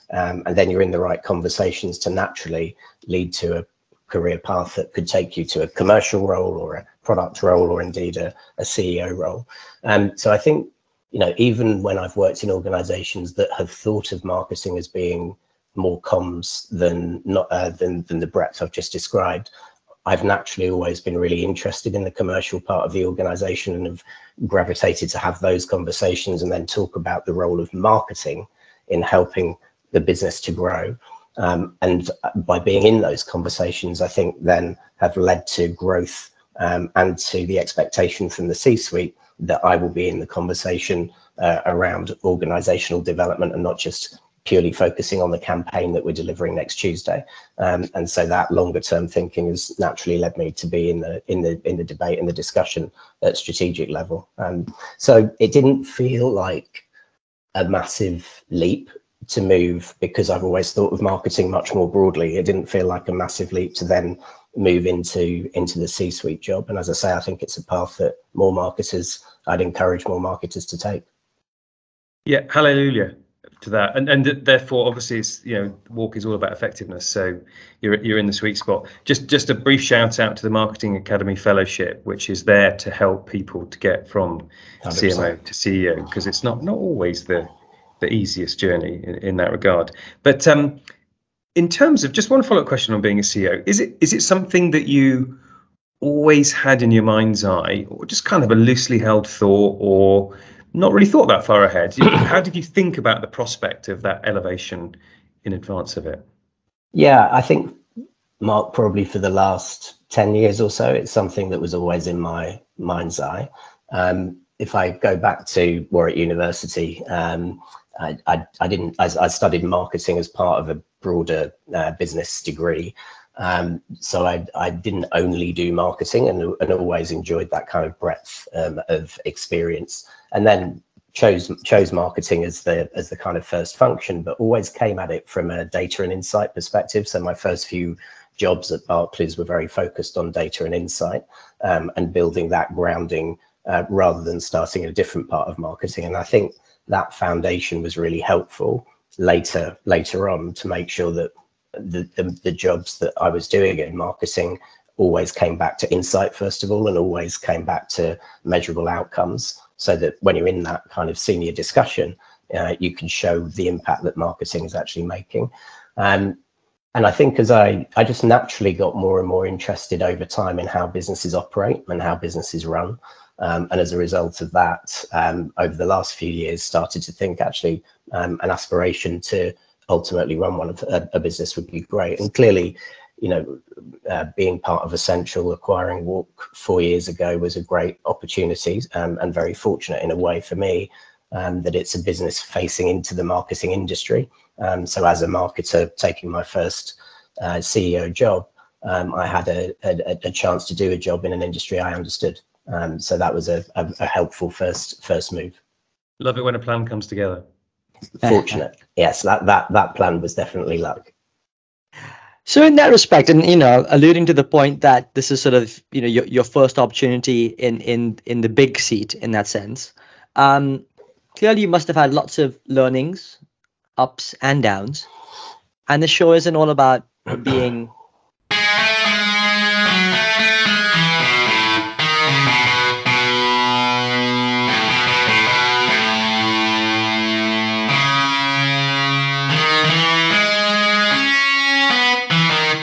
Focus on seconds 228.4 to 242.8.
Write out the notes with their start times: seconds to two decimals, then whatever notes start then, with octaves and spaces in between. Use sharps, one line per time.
228.51 G#3
228.78 A3
229.05 G#3
229.85 F#3
230.12 A3
230.39 A3
230.66 G#3
230.93 E3
231.20 B2
231.47 A2
231.99 D#3
232.27 C#3
232.47 B2
232.67 B2
233.06 B2
234.68 A2
234.88 B2
235.07 B2
235.28 A2
235.47 B2
235.88 A2
237.89 C#3
239.50 D#3
239.85 D#3
239.90 E3
240.30 G#3
241.11 C#4
241.91 B3
242.31 E3
242.51 D#3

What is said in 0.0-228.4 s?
um, and then you're in the right conversations to naturally lead to a career path that could take you to a commercial role or a product role or indeed a, a CEO role. Um, so I think, you know, even when I've worked in organizations that have thought of marketing as being more comms than not uh, than than the breadth I've just described, I've naturally always been really interested in the commercial part of the organization and have gravitated to have those conversations and then talk about the role of marketing in helping the business to grow. Um, and by being in those conversations, I think then have led to growth um, and to the expectation from the C suite that I will be in the conversation uh, around organizational development and not just purely focusing on the campaign that we're delivering next Tuesday. Um, and so that longer term thinking has naturally led me to be in the in the in the debate and the discussion at strategic level. Um, so it didn't feel like a massive leap to move because I've always thought of marketing much more broadly. It didn't feel like a massive leap to then move into into the C-suite job. And as I say, I think it's a path that more marketers, I'd encourage more marketers to take. Yeah, hallelujah to that. And and therefore obviously it's you know WARC is all about effectiveness. So you're you're in the sweet spot. Just just a brief shout out to the marketing academy fellowship which is there to help people to get from 100%. cmo to ceo because it's not not always the the easiest journey in, in that regard. But um in terms of just one follow-up question on being a ceo is it is it something that you always had in your mind's eye or just kind of a loosely held thought or not really thought that far ahead. How did you think about the prospect of that elevation in advance of it? Yeah, I think, Mark, probably for the last 10 years or so, it's something that was always in my mind's eye. Um, if I go back to Warwick University, um, I, I, I, didn't, I, I, studied marketing as part of a broader uh, business degree. Um, so I, I didn't only do marketing and, and always enjoyed that kind of breadth um, of experience. And then chose chose marketing as the as the kind of first function, but always came at it from a data and insight perspective. So my first few jobs at Barclays were very focused on data and insight um, and building that grounding uh, rather than starting in a different part of marketing. And I think that foundation was really helpful later later on to make sure that the, the, the jobs that I was doing in marketing always came back to insight first of all and always came back to measurable outcomes so that when you're in that kind of senior discussion uh, you can show the impact that marketing is actually making. Um, and i think as i i just naturally got more and more interested over time in how businesses operate and how businesses run. Um, and as a result of that um, over the last few years started to think actually um, an aspiration to ultimately run one of a, a business would be great. And clearly, you know, uh, being part of Ascential, acquiring WARC four years ago was a great opportunity um, and very fortunate in a way for me um, that it's a business facing into the marketing industry. Um, so as a marketer taking my first uh, CEO job, um, I had a, a, a, chance to do a job in an industry I understood. Um, so that was a, a helpful first first move. Love it when a plan comes together fortunate. yes, that that that plan was definitely luck. So in that respect, and you know, alluding to the point that this is sort of you know your, your first opportunity in in in the big seat in that sense, um, clearly you must have had lots of learnings, ups and downs, and the show isn't all about being,